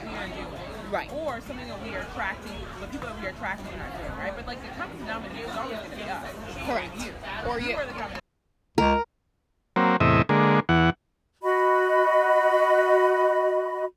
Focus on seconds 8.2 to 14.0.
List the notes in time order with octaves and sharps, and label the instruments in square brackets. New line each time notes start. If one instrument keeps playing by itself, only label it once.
[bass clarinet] C#2 [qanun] A#4
[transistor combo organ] F#3 A#3 C4
E2 A2 C3 D#5 E5
D3 G#3 A#3
E2 E3 F#5
[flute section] F#4 D#5 B5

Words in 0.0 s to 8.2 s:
we are doing. Right. Or something that we are attracting, the people that we are attracting are not doing, right? But like the common denominator is always going to be us. Correct. You. Or you. are the common